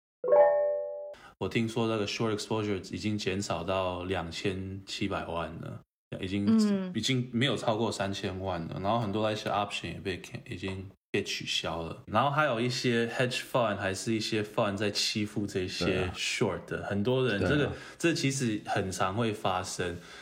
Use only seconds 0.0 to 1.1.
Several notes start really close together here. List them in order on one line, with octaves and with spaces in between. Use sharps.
B4 G4 D5 G#5 E5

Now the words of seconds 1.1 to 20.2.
我听说那个 short exposure 已经减少到两千七百万了，已经已经没有超过三千万了。然后很多那些 option 也被已经被取消了。然后还有一些 hedge fund 还是一些 fund 在欺负这些 short 的很多人。这个这其实很常会发生。